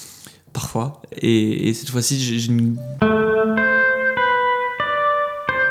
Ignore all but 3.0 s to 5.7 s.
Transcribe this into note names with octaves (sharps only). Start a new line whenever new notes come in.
A3
C5
B4
D5
C5